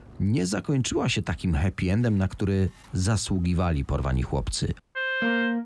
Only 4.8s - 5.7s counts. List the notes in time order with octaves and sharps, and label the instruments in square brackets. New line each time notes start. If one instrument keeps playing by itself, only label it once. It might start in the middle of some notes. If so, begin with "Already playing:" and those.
[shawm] C5
[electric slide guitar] A#3 A#4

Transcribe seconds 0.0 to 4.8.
nie zakończyła się takim happy endem, na który zasługiwali porwani chłopcy.